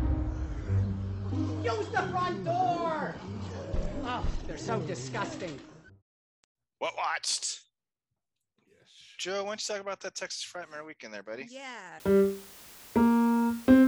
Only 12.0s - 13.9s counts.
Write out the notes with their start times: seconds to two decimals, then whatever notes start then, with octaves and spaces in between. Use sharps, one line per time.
12.05 G3
12.96 A#3
13.68 C4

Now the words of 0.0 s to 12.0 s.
Use the front door! Oh, they're so disgusting. What watched? Yes. Joe, why don't you talk about that Texas Frightmare weekend there, buddy? Yeah.